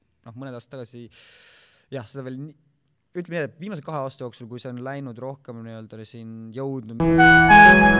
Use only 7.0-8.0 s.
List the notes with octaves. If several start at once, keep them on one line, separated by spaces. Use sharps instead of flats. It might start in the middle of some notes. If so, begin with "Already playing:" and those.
Already playing: E3
F#5
G#3 G#5
F#3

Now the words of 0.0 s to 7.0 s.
noh, mõned aastad tagasi jah, seda veel nii ütleme nii, et viimase kahe aasta jooksul, kui see on läinud rohkem nii-öelda siin jõudnud